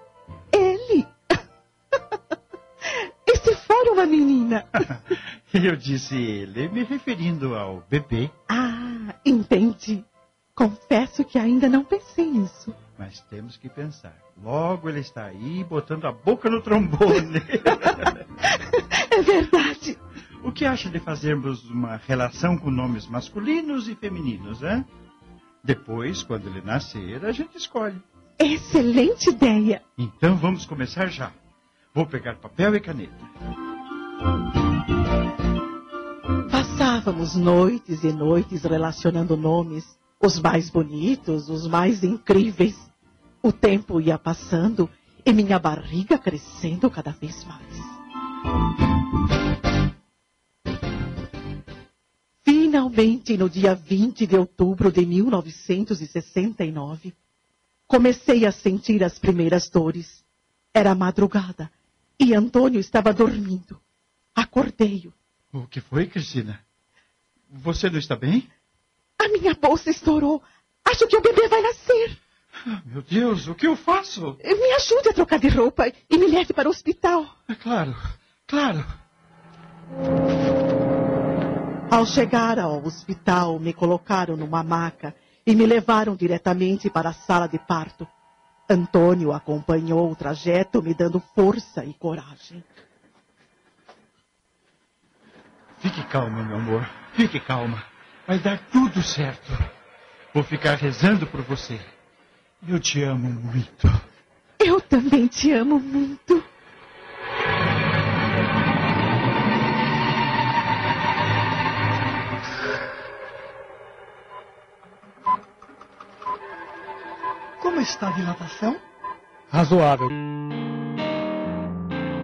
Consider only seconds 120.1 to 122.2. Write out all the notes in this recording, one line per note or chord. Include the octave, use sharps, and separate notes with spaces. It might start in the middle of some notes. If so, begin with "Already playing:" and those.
Already playing: D3
A#3
G3 D#4
F2
D3 C4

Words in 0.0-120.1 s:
Ele! e se for uma menina? Eu disse ele, me referindo ao bebê. Ah, entendi. Confesso que ainda não pensei nisso. Mas temos que pensar. Logo ele está aí botando a boca no trombone. é verdade. O que acha de fazermos uma relação com nomes masculinos e femininos, hein? Depois, quando ele nascer, a gente escolhe. Excelente ideia. Então vamos começar já. Vou pegar papel e caneta. Passávamos noites e noites relacionando nomes, os mais bonitos, os mais incríveis. O tempo ia passando e minha barriga crescendo cada vez mais. Finalmente, no dia 20 de outubro de 1969, comecei a sentir as primeiras dores. Era madrugada e Antônio estava dormindo. Acordei-o. O que foi, Cristina? Você não está bem? A minha bolsa estourou. Acho que o bebê vai nascer. Ah, meu Deus, o que eu faço? Me ajude a trocar de roupa e me leve para o hospital. É claro, claro. Ao chegar ao hospital, me colocaram numa maca e me levaram diretamente para a sala de parto. Antônio acompanhou o trajeto, me dando força e coragem. Fique calma, meu amor. Fique calma. Vai dar tudo certo. Vou ficar rezando por você. Eu te amo muito. Eu também te amo muito. Está a dilatação? Razoável,